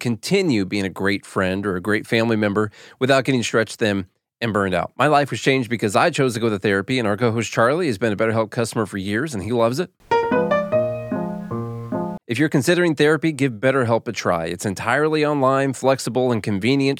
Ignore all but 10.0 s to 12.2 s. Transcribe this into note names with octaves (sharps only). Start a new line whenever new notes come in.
A#4
A#4
F3 G#3 B4
D5
A#2 D#5
F3 G#3
A#2
F3 G#3